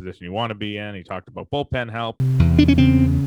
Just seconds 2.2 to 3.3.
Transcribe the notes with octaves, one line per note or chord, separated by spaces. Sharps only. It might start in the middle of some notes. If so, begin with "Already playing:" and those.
Already playing: C3
E2
D4
C#4
C#3 C4